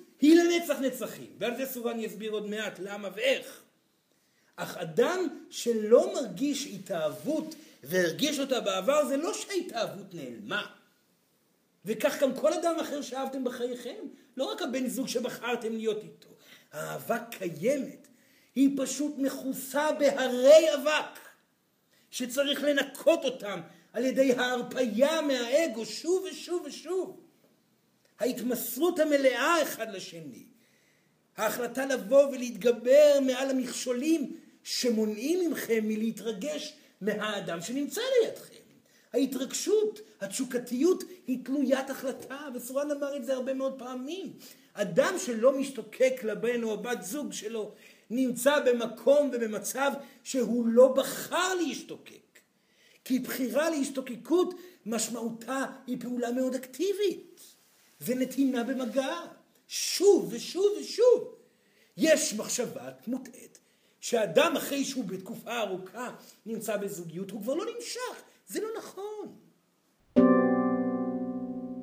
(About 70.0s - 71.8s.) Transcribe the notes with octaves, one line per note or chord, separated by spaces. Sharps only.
F#3 B3 C4 G4 C5 D5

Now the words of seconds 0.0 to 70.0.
היא לנצח נצחים. ועל זה סורן יסביר עוד מעט למה ואיך. אך אדם שלא מרגיש התאהבות והרגיש אותה בעבר, זה לא שההתאהבות נעלמה. וכך גם כל אדם אחר שאהבתם בחייכם, לא רק הבן זוג שבחרתם להיות איתו. האהבה קיימת, היא פשוט מכוסה בהרי אבק, שצריך לנקות אותם על ידי ההרפייה מהאגו שוב ושוב ושוב. ההתמסרות המלאה אחד לשני, ההחלטה לבוא ולהתגבר מעל המכשולים שמונעים מכם מלהתרגש מהאדם שנמצא לידכם. ההתרגשות, התשוקתיות היא תלוית החלטה, וסורן אמר את זה הרבה מאוד פעמים. אדם שלא משתוקק לבן או הבת זוג שלו נמצא במקום ובמצב שהוא לא בחר להשתוקק. כי בחירה להשתוקקות משמעותה היא פעולה מאוד אקטיבית. זה נתינה במגע, שוב ושוב ושוב. יש מחשבה מוטעית שאדם אחרי שהוא בתקופה ארוכה נמצא בזוגיות, הוא כבר לא נמשך. זה לא נכון.